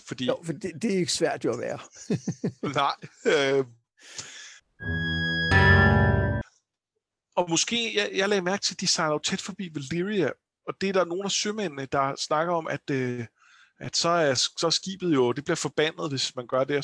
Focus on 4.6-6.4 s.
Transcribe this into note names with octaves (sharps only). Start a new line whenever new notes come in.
E2 G#6
C#2 F#2 A2 G3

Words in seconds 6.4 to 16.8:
og måske, jeg, jeg lagde mærke til, at de sejler jo tæt forbi Valyria, og det er der nogle af sømændene, der snakker om, at, øh, at så, er, så er skibet jo, det bliver forbandet, hvis man gør det og